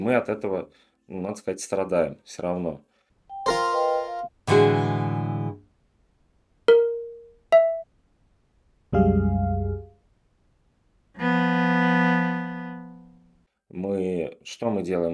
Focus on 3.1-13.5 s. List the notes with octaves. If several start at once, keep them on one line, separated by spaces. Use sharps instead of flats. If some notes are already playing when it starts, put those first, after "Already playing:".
G5
F4 A#4 C5
B4 D#5 G5
F5
A2 D3 E3 G#3 F#4 G#4
A#4
E5
C2 F#2 G3 G#3 G#4 F5
F3 B3